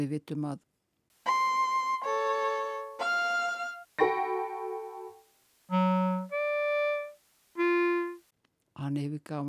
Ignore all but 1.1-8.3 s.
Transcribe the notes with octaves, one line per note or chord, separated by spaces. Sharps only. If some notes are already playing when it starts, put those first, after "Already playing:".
C6
A4 C#5
F5 F6
F#4 A4 G5 B5 C#6 A#6
F#3
D5
F4